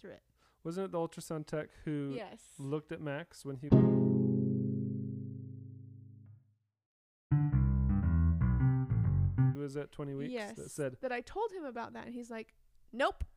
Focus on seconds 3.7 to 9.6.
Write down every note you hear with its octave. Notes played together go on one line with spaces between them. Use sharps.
G#2 C3 F3 G#3
D3
C2
G2
E2
B1
C3
A1
F#1
C3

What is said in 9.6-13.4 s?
was at 20 weeks yes. that said, that I told him about that and he's like, "Nope,